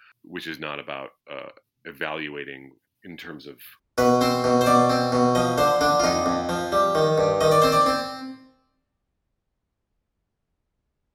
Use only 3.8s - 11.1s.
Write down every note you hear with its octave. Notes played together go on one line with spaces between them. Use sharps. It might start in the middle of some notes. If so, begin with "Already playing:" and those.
B2 B4
C4 C5
B2
C5
B2 D5
C4
B2
F3 D#5
D3 C5
D3 D4
F4
F2 D#4
F2
F3
G3
D#3
G2
D#3 D#5
D5
C4 C5
D5
C4